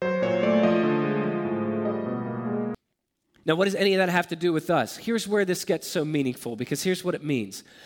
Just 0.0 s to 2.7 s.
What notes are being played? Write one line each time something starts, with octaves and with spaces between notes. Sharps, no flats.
F#3 C5
A#2 C#5
A3 D5
F3 D#5
D3
G#3
F3
A2
A3
G3 D#5
B2
A#3
G#3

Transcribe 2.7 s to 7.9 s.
Now, what does any of that have to do with us? Here's where this gets so meaningful because here's what it means